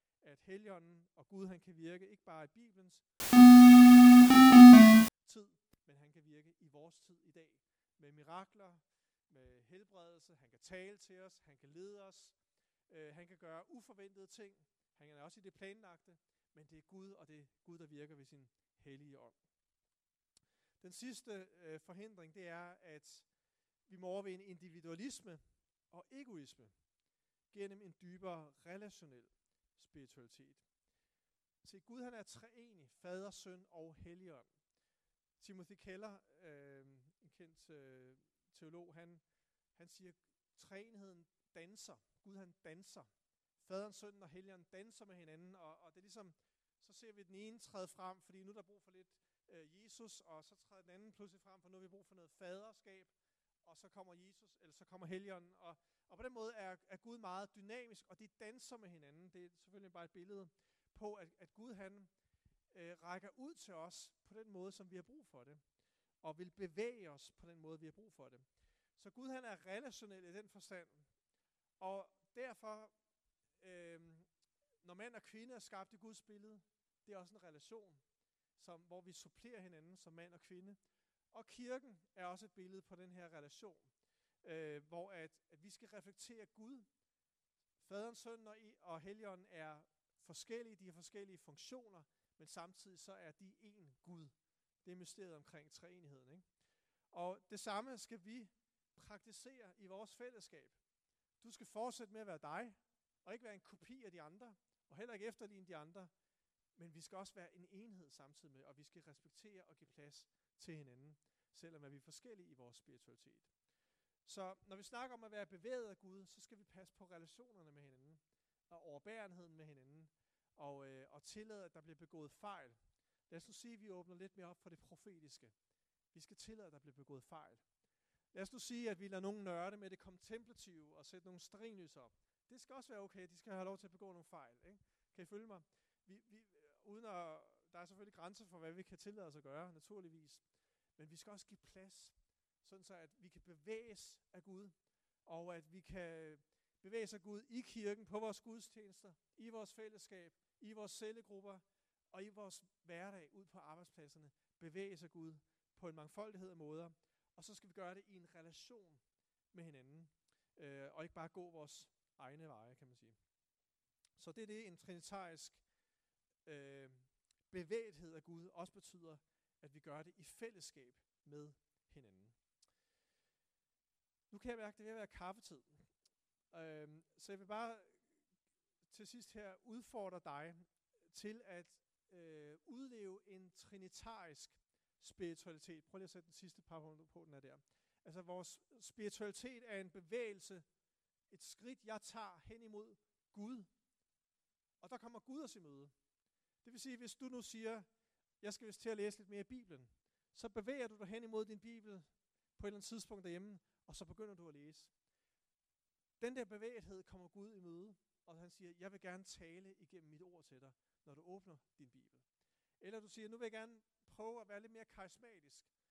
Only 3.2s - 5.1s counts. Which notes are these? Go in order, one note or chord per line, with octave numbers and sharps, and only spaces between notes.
B3
C4
B3
A3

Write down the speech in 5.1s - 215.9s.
tid, men han kan virke i vores tid i dag. Med mirakler, med helbredelse, han kan tale til os, han kan lede os, øh, han kan gøre uforventede ting, han er også i det planlagte, men det er Gud, og det er Gud, der virker ved sin hellige ånd. Den sidste øh, forhindring, det er, at vi må overvinde individualisme og egoisme gennem en dybere relationel spiritualitet. Se, Gud han er treenig, fader, søn og helligånd. Timothy Keller, øh, en kendt øh, teolog, han, han siger, treenigheden danser. Gud han danser. Faderen, sønnen og helligånden danser med hinanden, og, og det er ligesom, så ser vi den ene træde frem, fordi nu er der brug for lidt øh, Jesus, og så træder den anden pludselig frem, for nu har vi brug for noget faderskab, og så kommer Jesus, eller så kommer Helligånden, og, og på den måde er, er Gud meget dynamisk, og de danser med hinanden. Det er selvfølgelig bare et billede på, at, at Gud han øh, rækker ud til os på den måde, som vi har brug for det, og vil bevæge os på den måde, vi har brug for det. Så Gud han er relationel i den forstand, og derfor, øh, når mand og kvinde er skabt i Guds billede, det er også en relation, som, hvor vi supplerer hinanden som mand og kvinde. Og kirken er også et billede på den her relation, øh, hvor at, at vi skal reflektere Gud. Faderen, sønnen og, og Helligånden er forskellige, de har forskellige funktioner, men samtidig så er de en Gud. Det er mysteriet omkring treenigheden. Ikke? Og det samme skal vi praktisere i vores fællesskab. Du skal fortsætte med at være dig, og ikke være en kopi af de andre, og heller ikke efterligne de andre, men vi skal også være en enhed samtidig med, og vi skal respektere og give plads til hinanden, selvom vi er forskellige i vores spiritualitet. Så når vi snakker om at være bevæget af Gud, så skal vi passe på relationerne med hinanden, og overbærenheden med hinanden, og, øh, og tillade, at der bliver begået fejl. Lad os nu sige, at vi åbner lidt mere op for det profetiske. Vi skal tillade, at der bliver begået fejl. Lad os nu sige, at vi lader nogen nørde med det kontemplative og sætte nogle strinlys op. Det skal også være okay. De skal have lov til at begå nogle fejl. Ikke? Kan I følge mig? Vi, vi, øh, uden at, der er selvfølgelig grænser for, hvad vi kan tillade os at gøre, naturligvis. Men vi skal også give plads, sådan så at vi kan bevæges af Gud, og at vi kan bevæge af Gud i kirken, på vores gudstjenester, i vores fællesskab, i vores cellegrupper og i vores hverdag ud på arbejdspladserne. Bevæge af Gud på en mangfoldighed af måder, og så skal vi gøre det i en relation med hinanden, øh, og ikke bare gå vores egne veje, kan man sige. Så det er det, en trinitarisk øh, bevægethed af Gud også betyder, at vi gør det i fællesskab med hinanden. Nu kan jeg mærke, at det vil være kaffetid. Øh, så jeg vil bare til sidst her udfordre dig til at øh, udleve en trinitarisk spiritualitet. Prøv lige at sætte den sidste par punkter på, den er der. Altså vores spiritualitet er en bevægelse, et skridt, jeg tager hen imod Gud. Og der kommer Gud os i møde. Det vil sige, hvis du nu siger, jeg skal vist til at læse lidt mere i Bibelen, så bevæger du dig hen imod din Bibel på et eller andet tidspunkt derhjemme, og så begynder du at læse. Den der bevægelighed kommer Gud i møde, og han siger, jeg vil gerne tale igennem mit ord til dig, når du åbner din Bibel. Eller du siger, nu vil jeg gerne prøve at være lidt mere karismatisk.